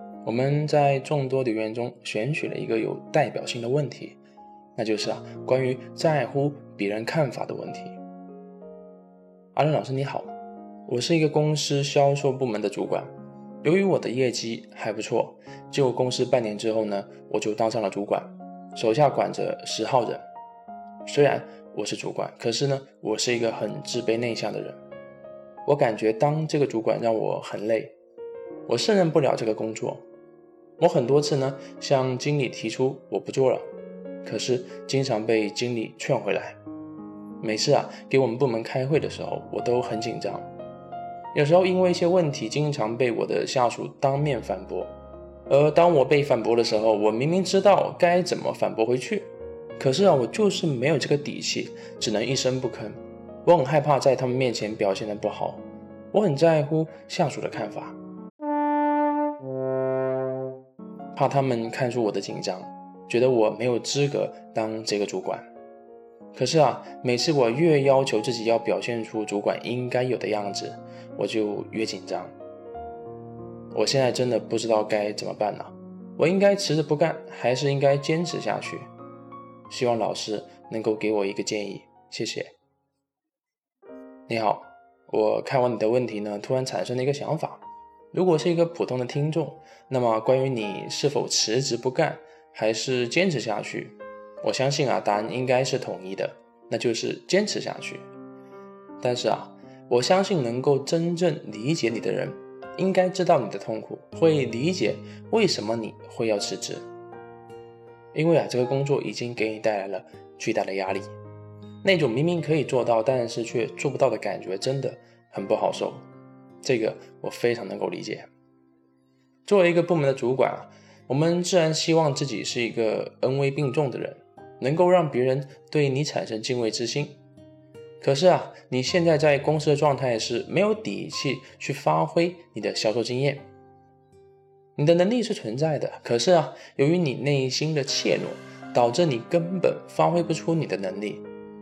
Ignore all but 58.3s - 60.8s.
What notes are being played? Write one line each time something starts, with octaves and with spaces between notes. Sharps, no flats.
D4
C3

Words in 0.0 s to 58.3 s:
我们在众多留言中选取了一个有代表性的问题，那就是啊，关于在乎别人看法的问题。阿伦老师你好，我是一个公司销售部门的主管，由于我的业绩还不错，进入公司半年之后呢，我就当上了主管，手下管着十号人。虽然我是主管，可是呢，我是一个很自卑内向的人，我感觉当这个主管让我很累，我胜任不了这个工作。我很多次呢向经理提出我不做了，可是经常被经理劝回来。每次啊给我们部门开会的时候，我都很紧张。有时候因为一些问题，经常被我的下属当面反驳。而当我被反驳的时候，我明明知道该怎么反驳回去，可是啊我就是没有这个底气，只能一声不吭。我很害怕在他们面前表现的不好，我很在乎下属的看法，